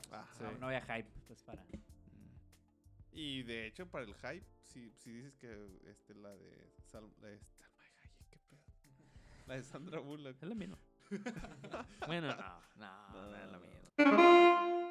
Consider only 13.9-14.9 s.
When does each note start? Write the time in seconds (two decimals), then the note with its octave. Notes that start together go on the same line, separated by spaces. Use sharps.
13.99 D4
14.05 C#4
14.11 G#3
14.17 F4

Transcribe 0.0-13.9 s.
pues, Sí. No había hype pues para... Y de hecho, para el hype, si, si dices que este, la de Salma Hayek, qué pedo. La de Sandra Bullock. Es lo mismo. bueno, no, no, no, es lo mismo.